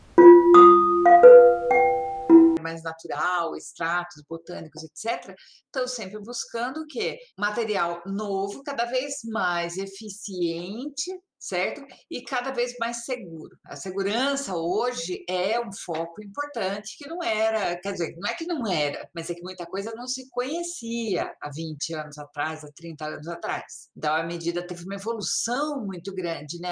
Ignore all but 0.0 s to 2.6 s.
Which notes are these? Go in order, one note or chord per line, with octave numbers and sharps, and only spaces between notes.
F4
D#6
F5
B4
G5
E4